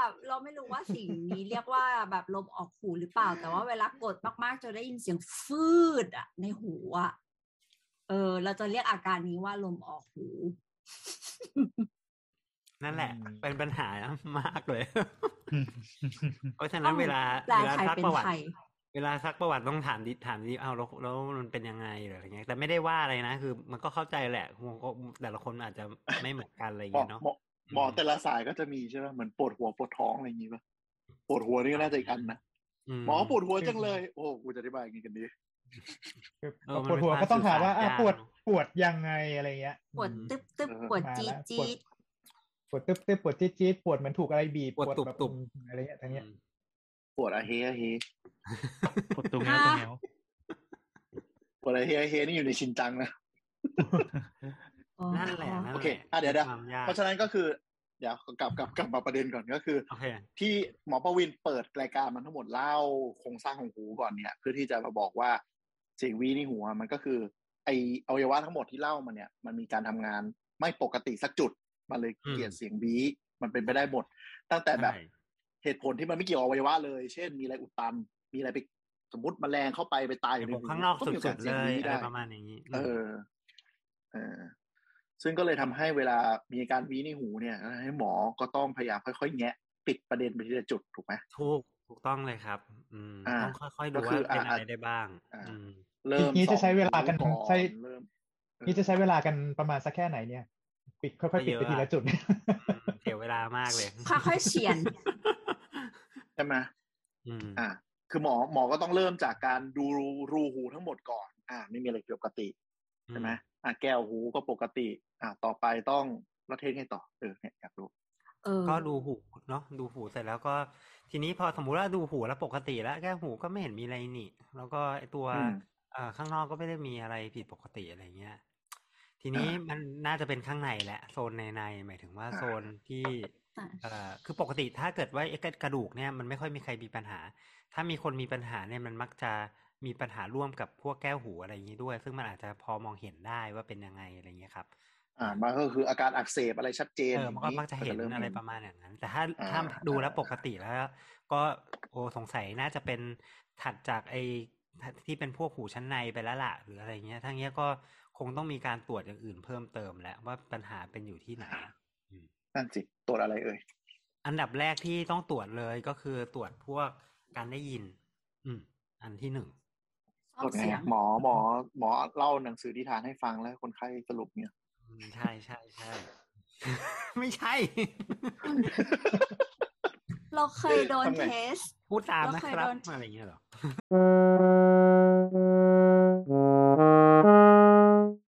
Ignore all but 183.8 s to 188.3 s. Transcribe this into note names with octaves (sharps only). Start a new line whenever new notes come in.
F#3
F#3
F#3
C#3
D#3
G#3